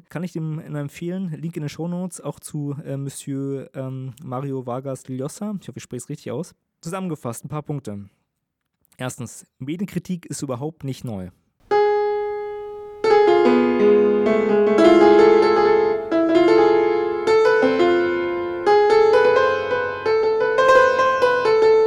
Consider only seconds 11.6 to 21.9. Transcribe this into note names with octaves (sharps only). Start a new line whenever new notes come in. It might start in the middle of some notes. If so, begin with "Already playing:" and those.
G#4
A4
G#4
F4
B3
G#3
A3
G#3
A3
E4
F4
G#4
A4
A4
G#4
A4
E4
E4
F4
A4
G#4
A4
B4
C4
F4
G#4
A4
B4
B4
C5
B4
A4
A4
B4
C5
C5
B4
C5
B4
A4
A4